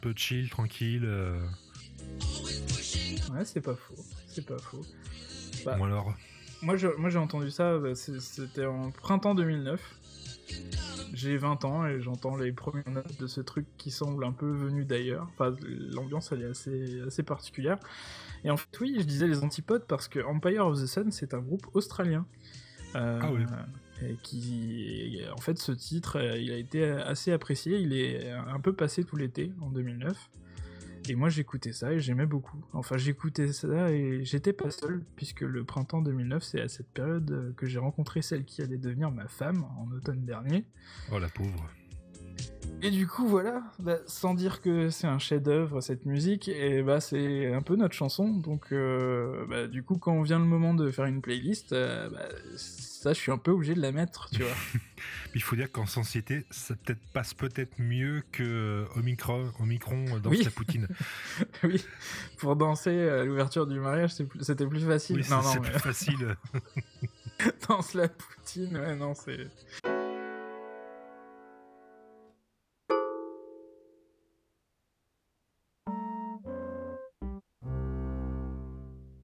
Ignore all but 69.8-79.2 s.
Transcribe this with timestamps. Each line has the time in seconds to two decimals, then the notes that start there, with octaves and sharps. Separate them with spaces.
69.84 A3 C#4 F#4 B4
72.90 E4 F#4 G#4 A4 C5 A5
75.87 G3 A3 A#5
76.45 F2 B3 C#4 C5
77.22 B1 G3
77.64 C2 C3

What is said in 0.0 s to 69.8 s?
peu chill, tranquille. euh, Ouais, c'est pas faux. C'est pas faux. Bah, Ou alors, Moi, j'ai entendu ça, bah, c'était en printemps 2009. J'ai 20 ans et j'entends les premières notes de ce truc qui semble un peu venu d'ailleurs. Enfin, l'ambiance, elle est assez, assez particulière. Et en fait, oui, je disais les antipodes parce que Empire of the Sun, c'est un groupe australien. Euh, Ah. Et qui, en fait, ce titre, euh, il a été assez apprécié. Il est un peu passé tout l'été, en 2009. Et moi j'écoutais ça et j'aimais beaucoup. Enfin j'écoutais ça et j'étais pas seul puisque le printemps 2009 c'est à cette période que j'ai rencontré celle qui allait devenir ma femme en automne dernier. oh la pauvre. Et du coup voilà, bah, sans dire que c'est un chef-d'œuvre cette musique, et bah c'est un peu notre chanson. Donc euh, bah, du coup quand vient le moment de faire une playlist, euh, bah, ça je suis un peu obligé de la mettre, tu vois. Il faut dire qu'en société, ça peut-être passe peut-être mieux que Omicron, Omicron dans Oui. la Poutine. oui, pour danser à l'ouverture du mariage plus- c'était plus facile. Oui, non non, mais- plus facile. danse la poutine, ouais, non, c'est.